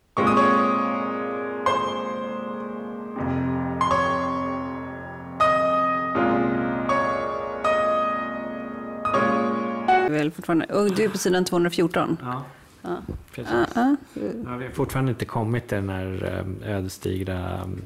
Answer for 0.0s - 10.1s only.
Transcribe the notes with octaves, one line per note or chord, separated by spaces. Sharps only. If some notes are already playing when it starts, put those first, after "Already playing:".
A#2 G#3 C4 F4 C#6
D#6
C#5 C#6
C5 C6
F1 F2 C3
C6
C#5 C#6
D#5 D#6
C2 A#2 G#3 C#4 F4
C#5 C#6
D#5 D#6
D#6
A#2 G#3 C#4 F4 C#5 C#6
F#4 F#5